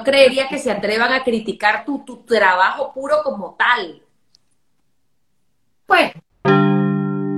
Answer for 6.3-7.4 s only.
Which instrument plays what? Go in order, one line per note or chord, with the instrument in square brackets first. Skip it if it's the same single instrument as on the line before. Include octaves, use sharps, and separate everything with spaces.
[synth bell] D3 G3 D4 G4